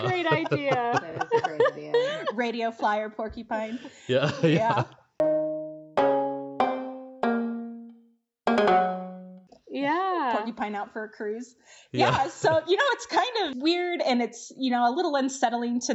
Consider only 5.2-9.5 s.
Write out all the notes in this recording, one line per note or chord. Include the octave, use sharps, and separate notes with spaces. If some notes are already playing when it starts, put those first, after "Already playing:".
Already playing: D#3 D#4
C#3 C#4
C4
A#3
A#3
G#3
F#3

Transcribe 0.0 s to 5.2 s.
a great idea. that is a great idea. Radio flyer porcupine. Yeah, yeah. yeah.